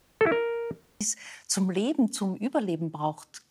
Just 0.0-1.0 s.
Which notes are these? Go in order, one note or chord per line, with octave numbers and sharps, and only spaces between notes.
A4
E4
A#4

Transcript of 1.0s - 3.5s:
es zum Leben, zum Überleben braucht.